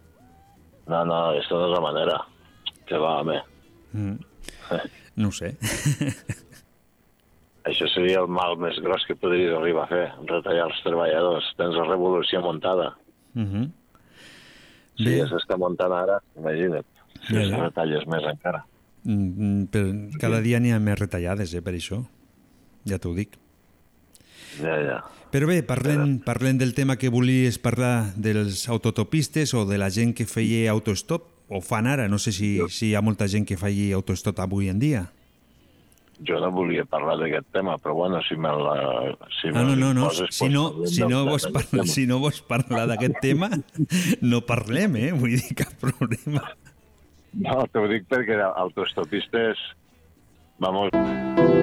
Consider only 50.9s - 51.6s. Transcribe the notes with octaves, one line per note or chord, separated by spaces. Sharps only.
C2 E4
C3 E3 B3 E4 F4